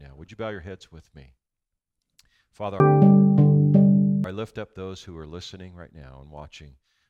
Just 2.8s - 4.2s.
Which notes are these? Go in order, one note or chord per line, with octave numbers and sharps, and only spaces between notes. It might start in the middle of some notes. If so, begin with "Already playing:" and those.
Already playing: D3 G4
G3
D3
G3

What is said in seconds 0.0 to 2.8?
now. Would you bow your heads with me? Father,